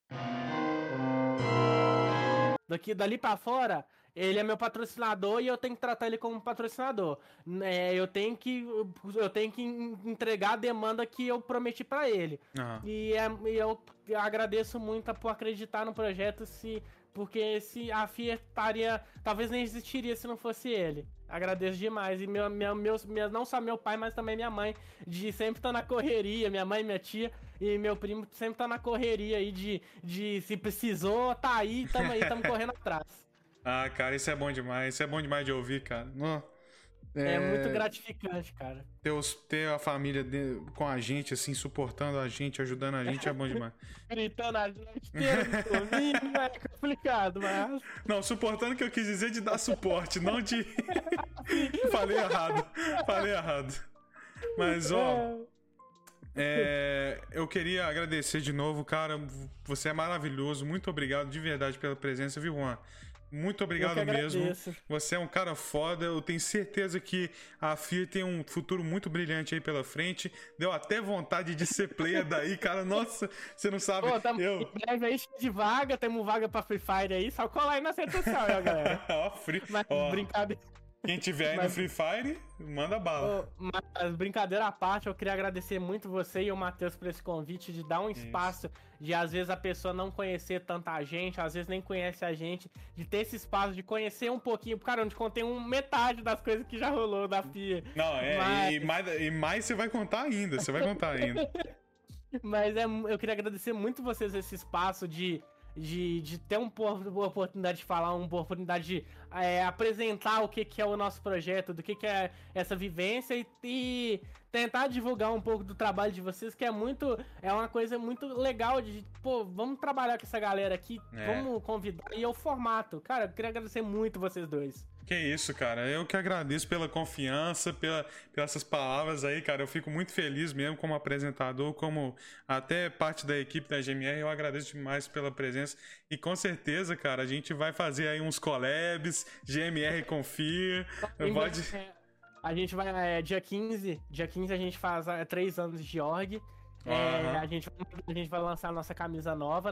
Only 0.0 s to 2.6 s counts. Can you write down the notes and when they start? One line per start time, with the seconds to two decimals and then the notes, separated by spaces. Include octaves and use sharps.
0.11 C3 B3 F4
0.47 D#3 B4 C5
0.89 C3
1.38 G#2 B2 A#4 E5 B5 C6
2.07 D#3 C4 D4 C5 G#5